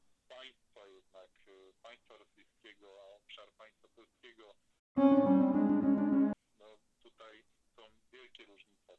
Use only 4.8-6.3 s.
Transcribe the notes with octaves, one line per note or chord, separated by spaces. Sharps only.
C4 C#4
D4
G3 C#4
C4
G#3 D4
D4
G#3 C#4
D4
C#4